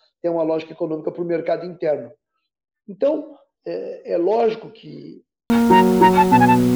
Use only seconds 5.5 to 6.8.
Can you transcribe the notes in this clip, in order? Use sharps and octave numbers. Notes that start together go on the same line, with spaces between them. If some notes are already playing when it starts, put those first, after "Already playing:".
Already playing: A#3
F#3 A#5
F#3 A#5
A5
B2 A5
G#5
A5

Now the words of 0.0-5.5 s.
ter uma lógica econômica para o mercado interno. Então, é, é lógico que